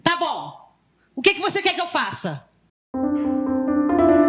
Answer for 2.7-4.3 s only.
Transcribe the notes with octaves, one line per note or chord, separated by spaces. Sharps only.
C4
D4
C4
C4
D4
F4
E4
D4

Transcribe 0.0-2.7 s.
Tá bom. O que, que você quer que eu faça?